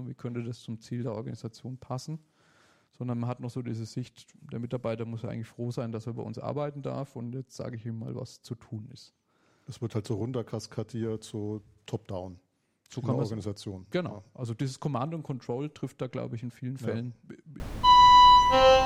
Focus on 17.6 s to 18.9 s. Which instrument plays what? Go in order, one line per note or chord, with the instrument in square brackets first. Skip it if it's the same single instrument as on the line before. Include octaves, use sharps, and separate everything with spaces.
[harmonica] B5
C4